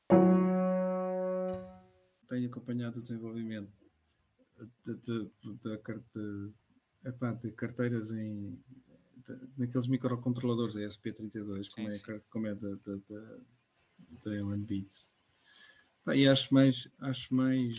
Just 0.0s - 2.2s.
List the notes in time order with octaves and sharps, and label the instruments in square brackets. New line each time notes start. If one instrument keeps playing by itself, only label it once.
[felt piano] F#3 C#5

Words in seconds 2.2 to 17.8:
tenho acompanhado o desenvolvimento de, de, de, de, carteiras em naqueles microcontroladores a SP32, como, Sim, é, sim. car- como é da, da, da, da Allen Beats. Pá, e acho mais, acho mais